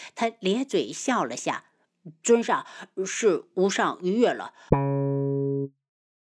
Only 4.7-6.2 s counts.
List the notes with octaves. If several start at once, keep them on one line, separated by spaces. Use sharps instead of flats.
C#3